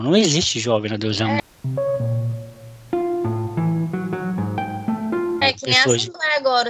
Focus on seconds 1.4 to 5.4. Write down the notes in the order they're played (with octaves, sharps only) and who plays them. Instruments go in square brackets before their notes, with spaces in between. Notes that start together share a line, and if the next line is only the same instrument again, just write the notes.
[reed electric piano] C3
C#5
A#2
[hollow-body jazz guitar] F4
A2
E3
F#3
F#3
G#2
G5
A3
F4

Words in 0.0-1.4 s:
Não existe jovem na Deus e Amor.